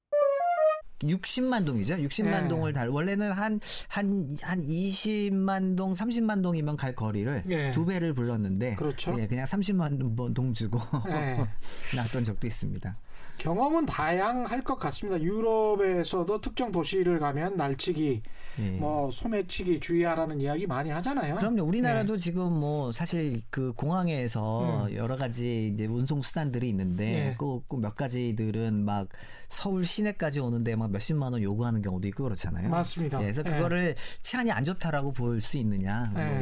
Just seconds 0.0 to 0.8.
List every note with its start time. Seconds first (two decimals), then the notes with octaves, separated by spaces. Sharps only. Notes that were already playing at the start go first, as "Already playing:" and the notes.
0.12 D5
0.22 C#5
0.40 F5
0.57 D#5